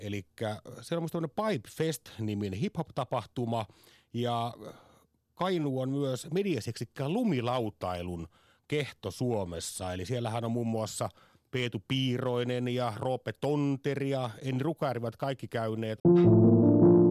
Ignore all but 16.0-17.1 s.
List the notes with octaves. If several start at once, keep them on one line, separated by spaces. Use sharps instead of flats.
F3
A2
A#3
D4
F3